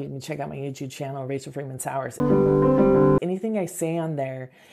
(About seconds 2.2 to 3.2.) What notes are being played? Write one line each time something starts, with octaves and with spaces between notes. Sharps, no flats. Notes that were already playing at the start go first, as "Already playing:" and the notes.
Already playing: D3 B3
G3
D3
C4
G3
D3